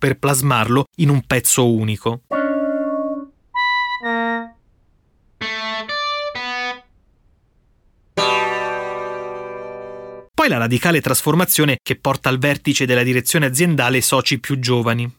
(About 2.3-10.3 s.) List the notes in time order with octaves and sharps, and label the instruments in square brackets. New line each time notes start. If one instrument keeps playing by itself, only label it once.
[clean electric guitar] C#4 D4 C#5 [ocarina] D#5
[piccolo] B5
[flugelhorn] A#3 [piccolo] A#6
[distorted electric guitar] A3
D5
B3
[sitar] B2 G3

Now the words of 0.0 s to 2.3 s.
per plasmarlo in un pezzo unico.